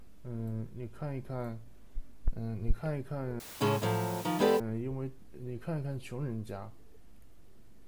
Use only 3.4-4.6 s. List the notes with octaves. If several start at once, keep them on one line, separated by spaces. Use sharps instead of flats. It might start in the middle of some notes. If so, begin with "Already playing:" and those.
A2 C#3 G#3 C#4 A5
A2 F3 F#3
D#3 F3
E2 G#3 B3 G4 A4 D5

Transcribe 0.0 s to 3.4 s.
嗯，你看一看，嗯，你看一看，